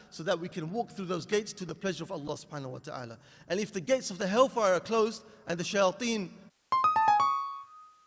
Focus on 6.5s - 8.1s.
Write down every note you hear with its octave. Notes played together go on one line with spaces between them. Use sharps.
C6
D#6
A5
G#5
C#6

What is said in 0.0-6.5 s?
so that we can walk through those gates to the pleasure of Allah subhanahu wa ta'ala. And if the gates of the hellfire are closed and the shayateen